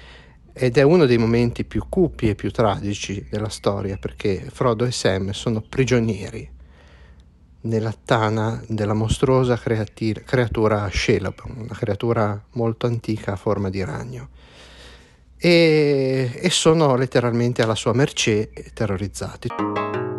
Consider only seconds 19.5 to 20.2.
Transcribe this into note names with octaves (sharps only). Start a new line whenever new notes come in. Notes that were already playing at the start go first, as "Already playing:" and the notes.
Already playing: A#3 C#4 D#5
G#2
G#3 C#5 E5
B2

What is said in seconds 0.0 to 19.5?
Ed è uno dei momenti più cupi e più tragici della storia perché Frodo e Sam sono prigionieri nella tana della mostruosa creati- creatura Shelob, una creatura molto antica a forma di ragno. E, e, sono letteralmente alla sua mercé terrorizzati.